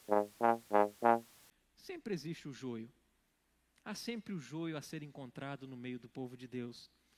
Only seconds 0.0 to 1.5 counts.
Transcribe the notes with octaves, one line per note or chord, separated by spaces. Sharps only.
G#2
A#2
G#2
A#2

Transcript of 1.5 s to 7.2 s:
sempre existe o joio. Há sempre o joio a ser encontrado no meio do povo de Deus.